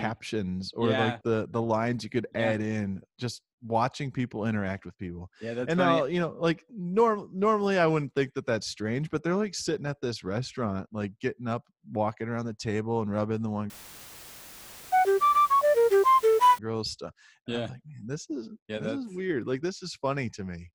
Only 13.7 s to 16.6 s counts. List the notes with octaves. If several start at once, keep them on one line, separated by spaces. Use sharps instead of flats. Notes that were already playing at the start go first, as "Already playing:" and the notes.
F#5
G4
D6
D6
C#6
D5
A#4
G4
C6
A4
B5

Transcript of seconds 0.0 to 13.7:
Funny. captions or Yeah. like the the lines you could Yeah. add in just watching people interact with people yeah, that's and funny. now you know like norm normally i wouldn't think that that's strange but they're like sitting at this restaurant like getting up walking around the table and rubbing the one